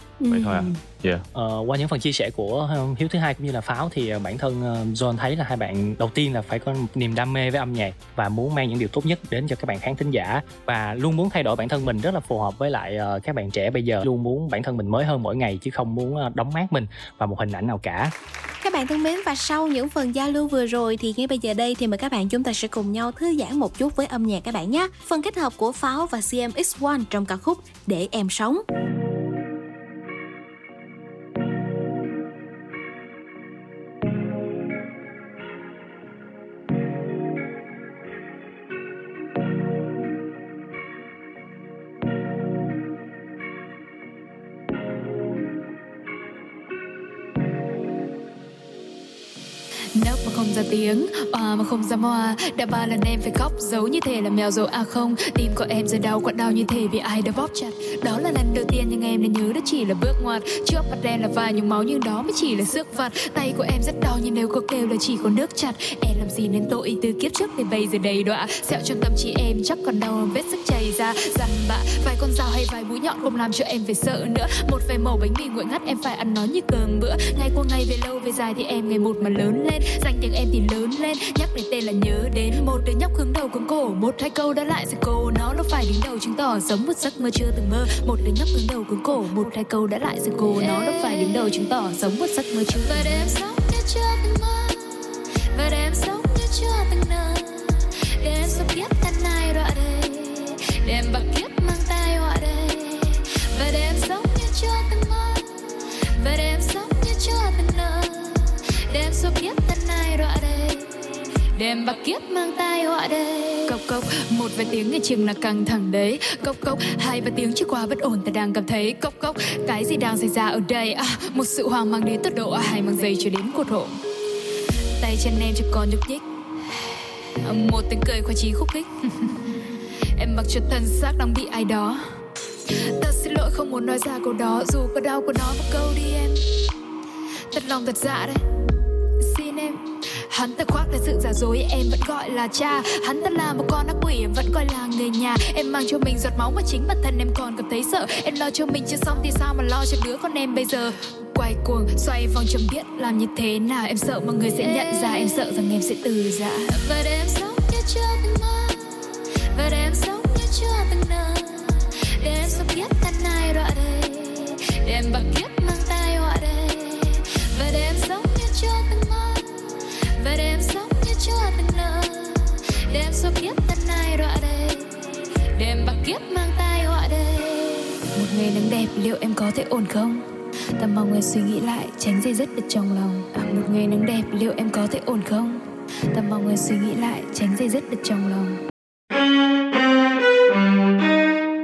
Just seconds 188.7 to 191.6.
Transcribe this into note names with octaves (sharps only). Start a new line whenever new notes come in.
C#4
C4
B4
G3
D#4